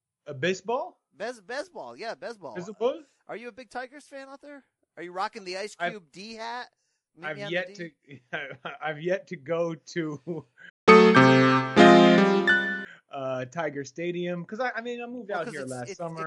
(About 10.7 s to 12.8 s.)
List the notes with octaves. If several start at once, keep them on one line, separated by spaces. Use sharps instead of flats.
F#3 A3 A4 D#6 C#7
C3 D6 G6
F3 G#3 C4 F4 D#5
G3
F#6 A6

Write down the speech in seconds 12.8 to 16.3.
uh, Tiger Stadium because I, I mean I moved Well, out here last it, summer.